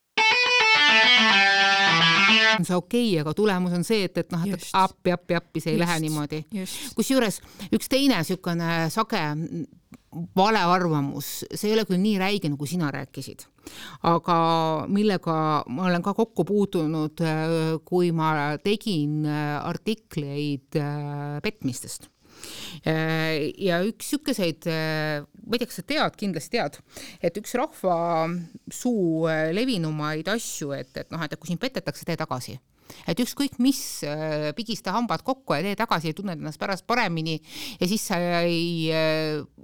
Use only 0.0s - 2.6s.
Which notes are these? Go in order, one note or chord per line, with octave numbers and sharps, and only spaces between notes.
A4
B4
B4
A4
D4
A3
B3
A3
G3
E3
E3
G3
A3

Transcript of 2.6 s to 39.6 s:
on see okei okay,, aga tulemus on see, et, et noh, et appi, appi, appi, see ei Just. lähe niimoodi. kusjuures üks teine niisugune sage valearvamus, see ei ole küll nii räige, nagu sina rääkisid, aga millega ma olen ka kokku puutunud, kui ma tegin artikleid äh, petmistest äh, ja üks niisuguseid, äh, ma ei tea, kas sa tead, kindlasti tead, et üks rahva suu levinumaid asju, et, et noh, et kui sind petetakse, tee tagasi. Et ükskõik mis, äh, pigista hambad kokku ja tee tagasi ja tunned ennast pärast paremini ja siis sa ei äh,